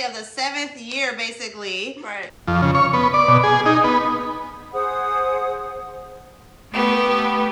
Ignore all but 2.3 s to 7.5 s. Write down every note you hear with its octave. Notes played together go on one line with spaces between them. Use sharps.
F2
C#3
C#5
B3
D5
B2
G#4
D#4
B3
G#4 C5 F#5 D#6
A3 B3 G4